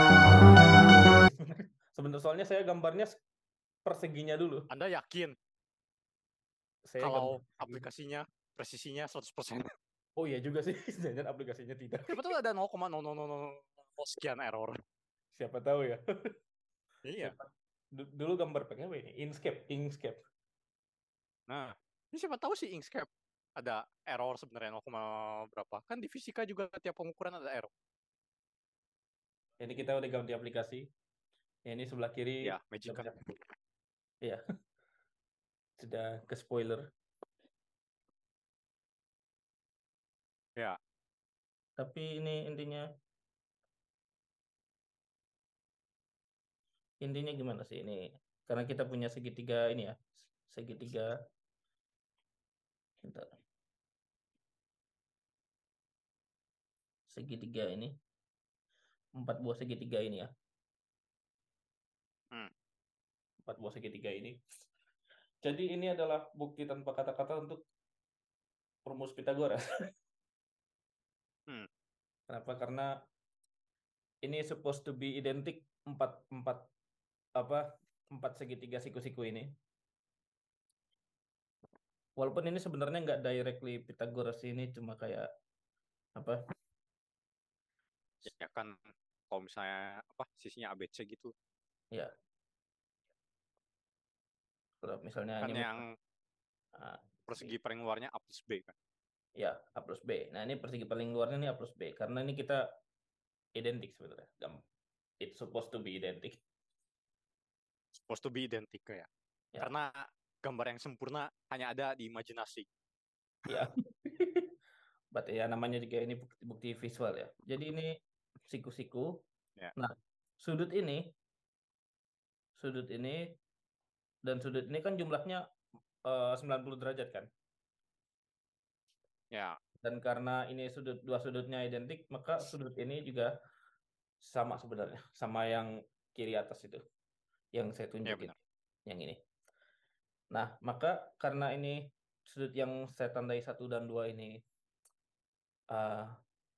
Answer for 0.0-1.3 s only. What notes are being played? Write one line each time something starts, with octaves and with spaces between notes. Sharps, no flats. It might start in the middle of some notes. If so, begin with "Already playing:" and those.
Already playing: D#3 F#5
F#2
G2
G3
E3 F#5
G2
F#2 F#5
F#3